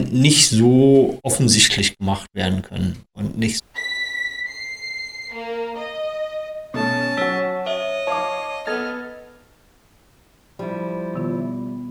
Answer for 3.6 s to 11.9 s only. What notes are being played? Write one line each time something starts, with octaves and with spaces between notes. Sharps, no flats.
B6
C7
A#3
D#5
B2 A3 C#4 A5
F#3 F#4 C#5 E6 B6
C#5 D#5 E5
C#5 F5 A5 D6
B3 A4 D#5 F6 G#6 A6
F3 G3 E4
B2 D#3 B3 F4